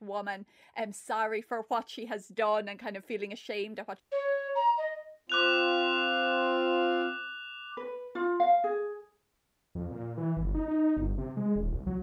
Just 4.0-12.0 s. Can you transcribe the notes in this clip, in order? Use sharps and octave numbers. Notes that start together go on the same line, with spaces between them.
C#5
A#5
D#5
C4 F4 D6 F#6 F7
B4
F4
F5
G#4
F2
A#2
E3
G1
D#4
D#4
G1
C3
G#3
D#1
C2
F#3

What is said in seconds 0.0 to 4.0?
woman, um, sorry for what she has done and kind of feeling ashamed of what